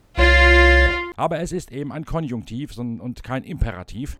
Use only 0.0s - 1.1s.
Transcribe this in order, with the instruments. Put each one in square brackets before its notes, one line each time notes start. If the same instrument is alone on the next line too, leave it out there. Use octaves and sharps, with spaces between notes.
[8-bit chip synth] C2 C#5 A6 [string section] F4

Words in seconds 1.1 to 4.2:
Aber es ist eben ein Konjunktiv und kein Imperativ.